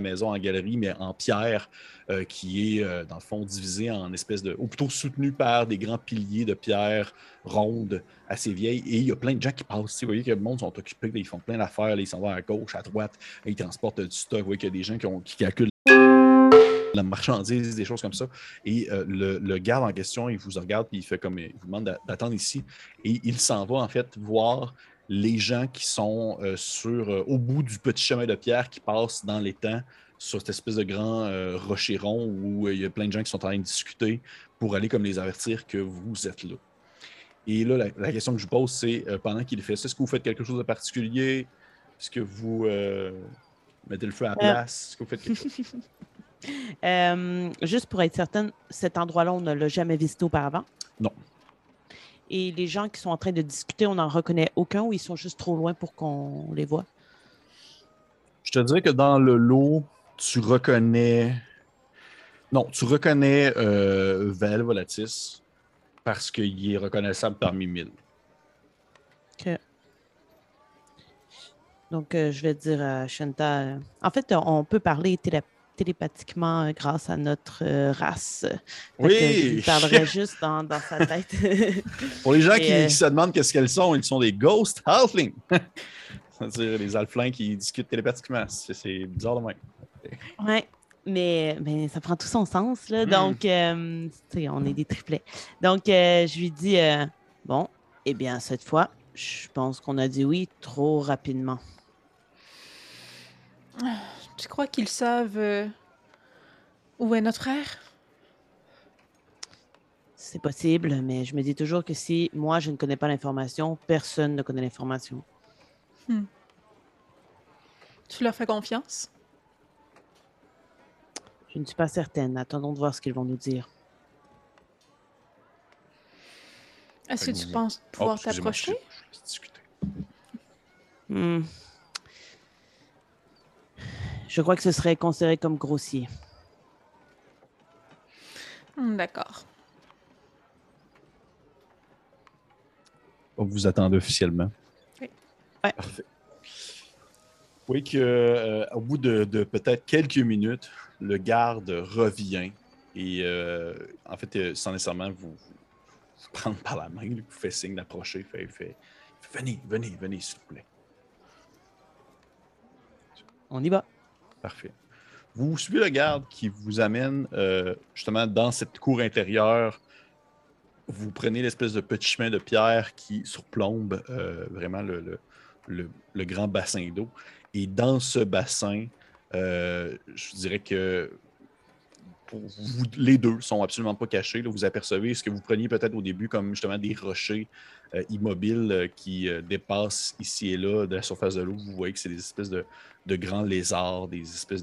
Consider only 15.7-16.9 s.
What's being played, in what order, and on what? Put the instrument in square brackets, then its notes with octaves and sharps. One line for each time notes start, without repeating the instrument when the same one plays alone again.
[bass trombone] C4 [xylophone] G4 G#6 D#7
[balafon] A4